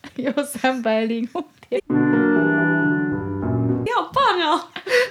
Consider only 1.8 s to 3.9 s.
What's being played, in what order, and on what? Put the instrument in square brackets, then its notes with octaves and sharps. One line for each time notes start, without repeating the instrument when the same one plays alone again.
[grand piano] B2 D3 [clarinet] D4
[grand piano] F#3 A#3
E3 G3
E3 G3
D3 F#3
G2
F#2 A#2
B2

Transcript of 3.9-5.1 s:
你好棒哦！